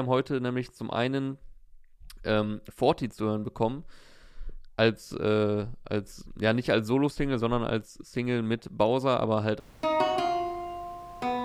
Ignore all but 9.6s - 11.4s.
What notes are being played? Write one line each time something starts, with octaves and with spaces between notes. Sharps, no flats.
D#4
F#4
F4
B3